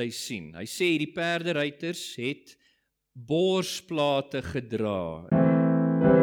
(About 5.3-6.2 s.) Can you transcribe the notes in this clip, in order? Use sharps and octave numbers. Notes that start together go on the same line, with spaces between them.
E3 A3 C4
E3 G3 C4 E4 B4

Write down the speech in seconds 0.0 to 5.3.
hy sien. Hy sê hierdie perderyters het borsplate gedra